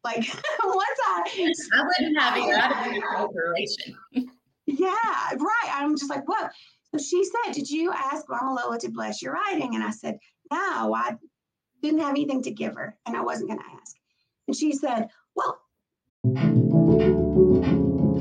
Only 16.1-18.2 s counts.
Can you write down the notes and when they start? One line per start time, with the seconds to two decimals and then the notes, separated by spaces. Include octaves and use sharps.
16.24 C3
16.40 E3 A3 D4
16.56 C3
16.71 E3 A3 D4
16.88 D2
17.03 D3 F#3
17.19 D2
17.35 D3 F#3
17.51 F2
17.67 C#3 F3
17.83 F2
17.99 C#3 F3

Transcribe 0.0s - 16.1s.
Like once I I wouldn't have you out of your cooperation. yeah, right. I'm just like, what? So she said, Did you ask Mama Lola to bless your writing? And I said, No, I didn't have anything to give her and I wasn't gonna ask. And she said, Well,